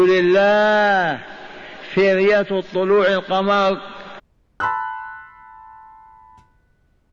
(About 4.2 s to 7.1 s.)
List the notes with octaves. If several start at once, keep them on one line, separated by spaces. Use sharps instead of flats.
A5 B5 C6 E6 F#6